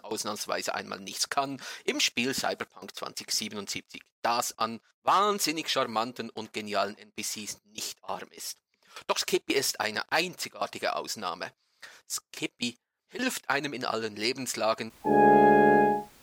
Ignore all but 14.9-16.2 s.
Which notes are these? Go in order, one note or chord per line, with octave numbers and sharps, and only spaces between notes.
D2 G#3 F5 G#5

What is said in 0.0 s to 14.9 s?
ausnahmsweise einmal nichts kann, im Spiel Cyberpunk 2077, das an wahnsinnig charmanten und genialen NPCs nicht arm ist. Doch Skippy ist eine einzigartige Ausnahme. Skippy hilft einem in allen Lebenslagen